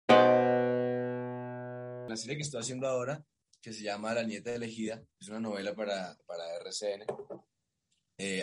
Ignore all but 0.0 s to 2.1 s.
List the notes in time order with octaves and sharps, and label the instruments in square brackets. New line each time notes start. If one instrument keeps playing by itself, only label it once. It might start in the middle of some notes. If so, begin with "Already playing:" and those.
[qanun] B2 G5 D6 [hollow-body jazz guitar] C5 D#5 F#5